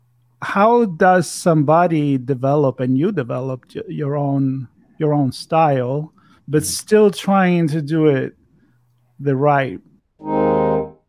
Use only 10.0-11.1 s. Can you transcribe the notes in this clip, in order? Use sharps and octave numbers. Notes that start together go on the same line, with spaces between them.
D#2 D#3 G#3 C4 D#4